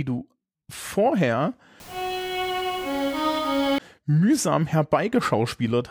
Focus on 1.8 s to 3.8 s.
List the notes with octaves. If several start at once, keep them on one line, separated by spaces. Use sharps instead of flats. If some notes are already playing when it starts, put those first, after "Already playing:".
F#4
C#4
D#4
C#4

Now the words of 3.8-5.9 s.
mühsam herbeigeschauspielert